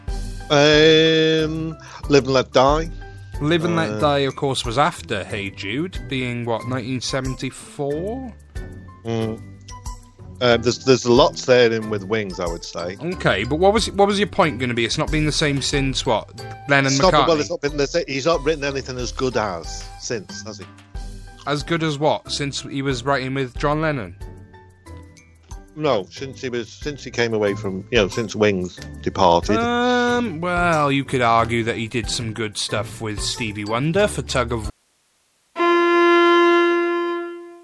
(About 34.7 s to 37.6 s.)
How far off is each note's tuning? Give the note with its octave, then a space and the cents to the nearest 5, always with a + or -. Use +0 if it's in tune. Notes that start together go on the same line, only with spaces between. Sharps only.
F4 -20